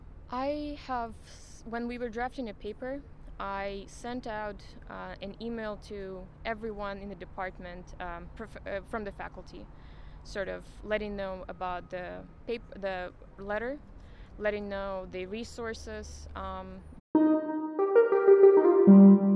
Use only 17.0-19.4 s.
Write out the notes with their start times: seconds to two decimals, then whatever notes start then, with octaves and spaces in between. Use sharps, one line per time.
17.15 D#4
17.79 G4
17.95 A#4
18.12 G4
18.28 G4
18.43 G4
18.57 D#4
18.65 F4
18.87 G3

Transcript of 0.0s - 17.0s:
I have, when we were drafting a paper, I sent out uh, an email to everyone in the department um, prof- uh, from the faculty, sort of letting them about the paper, the letter, letting know the resources um,